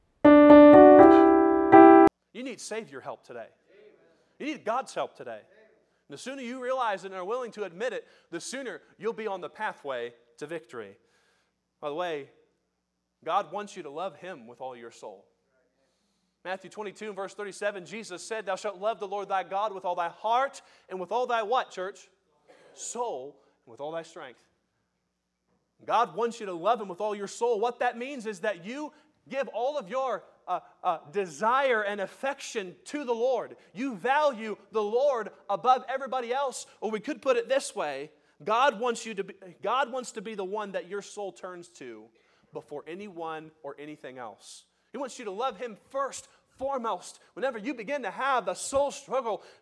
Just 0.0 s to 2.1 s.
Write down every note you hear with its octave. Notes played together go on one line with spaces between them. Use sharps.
D4
D4
D4 F#4
E4 G4
E4 G4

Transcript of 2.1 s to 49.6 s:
you need Savior help today. You need God's help today. And the sooner you realize it and are willing to admit it, the sooner you'll be on the pathway to victory. By the way, God wants you to love Him with all your soul. Matthew 22 verse 37, Jesus said, Thou shalt love the Lord thy God with all thy heart and with all thy what, church? Soul and with all thy strength. God wants you to love Him with all your soul. What that means is that you give all of your uh, uh, desire and affection to the Lord. You value the Lord above everybody else. Or we could put it this way God wants, you to be, God wants to be the one that your soul turns to before anyone or anything else. He wants you to love Him first, foremost. Whenever you begin to have the soul struggle,